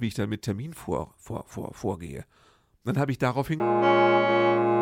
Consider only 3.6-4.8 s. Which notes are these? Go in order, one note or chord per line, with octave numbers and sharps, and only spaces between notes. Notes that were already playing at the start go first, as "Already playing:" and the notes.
Already playing: A#2 G#3
C#4
A#2 G#3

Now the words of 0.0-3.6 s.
wie ich da mit Termin vor, vor, vor, vorgehe. Dann habe ich daraufhin